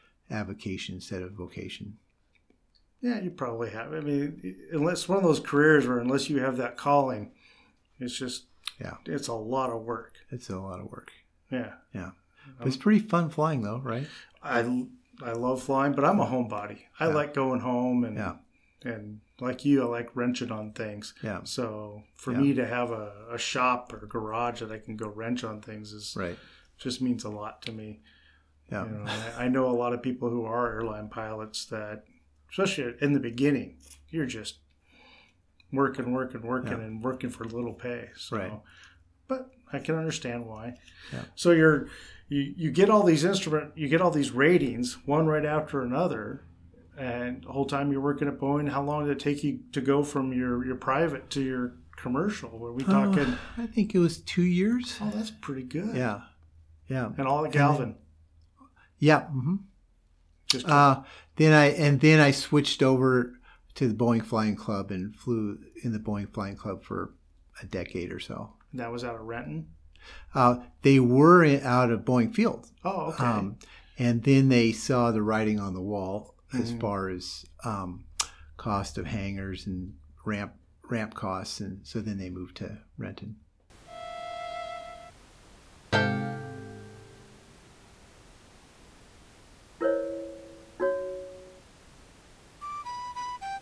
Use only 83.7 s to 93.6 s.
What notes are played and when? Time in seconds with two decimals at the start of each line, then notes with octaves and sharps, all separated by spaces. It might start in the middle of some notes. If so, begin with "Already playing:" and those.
83.88 E5 F5
85.93 G#2 C3 G4 A4 F5 G5
89.81 E4 A#4 C5 C#5 D#5
90.80 D#4 F#4 C#5
92.62 D6
92.85 B5
93.15 B5
93.41 G5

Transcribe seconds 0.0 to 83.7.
avocation instead of vocation. Yeah, you probably have. I mean, unless one of those careers where unless you have that calling, it's just Yeah. it's a lot of work. It's a lot of work. Yeah. Yeah, but it's pretty fun flying though, right? I I love flying, but I'm a homebody. I Yeah. like going home and Yeah. and like you, I like wrenching on things. Yeah. So for Yeah. me to have a, a shop or a garage that I can go wrench on things is Right. just means a lot to me. Yeah. You know, I, I know a lot of people who are airline pilots that, especially in the beginning, you're just working, working, working, Yeah. and working for little pay. So, Right. But I can understand why. Yeah. So you're you you get all these instrument, you get all these ratings, one right after another, and the whole time you're working at Boeing. How long did it take you to go from your your private to your commercial? Were we talking? Uh, I think it was two years. oh, that's pretty good. Yeah. Yeah. And all at Galvin. Yeah. hmm Just Uh, then I and then I switched over to the Boeing Flying Club and flew in the Boeing Flying Club for a decade or so. That was out of Renton. Uh, they were in, out of Boeing Field, Oh, okay. um, and then they saw the writing on the wall as Mhm. far as um, cost of hangars and ramp ramp costs, and so then they moved to Renton.